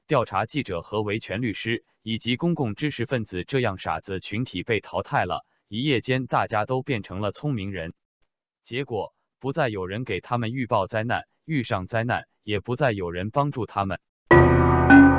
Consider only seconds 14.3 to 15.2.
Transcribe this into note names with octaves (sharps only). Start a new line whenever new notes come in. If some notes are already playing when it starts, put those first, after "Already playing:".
E1 E2 C3 F4
C#4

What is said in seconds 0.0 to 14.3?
调查记者和维权律师以及公共知识分子这样傻子群体被淘汰了，一夜间大家都变成了聪明人。结果不再有人给他们预报灾难，遇上灾难也不再有人帮助他们。